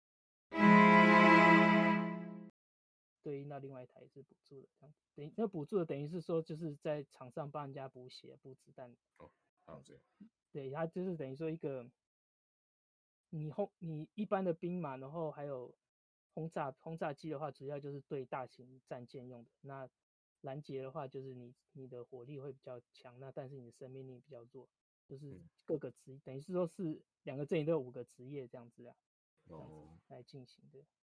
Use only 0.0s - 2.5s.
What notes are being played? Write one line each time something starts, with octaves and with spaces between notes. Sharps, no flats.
F3 G#3 E4